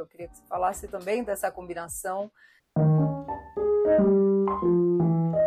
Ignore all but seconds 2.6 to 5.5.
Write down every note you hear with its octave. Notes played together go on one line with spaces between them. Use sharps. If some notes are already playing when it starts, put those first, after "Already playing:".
D#3
C#4
A5
G#4
D#4
G3
C6
F3
E3
D#5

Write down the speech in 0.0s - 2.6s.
Eu queria que você falasse também dessa combinação